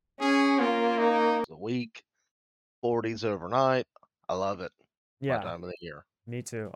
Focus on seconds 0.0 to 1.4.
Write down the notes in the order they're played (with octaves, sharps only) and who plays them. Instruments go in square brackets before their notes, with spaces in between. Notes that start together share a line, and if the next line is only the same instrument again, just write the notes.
[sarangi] C#4 [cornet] G#4
[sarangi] A#3 [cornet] F4
[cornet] D#4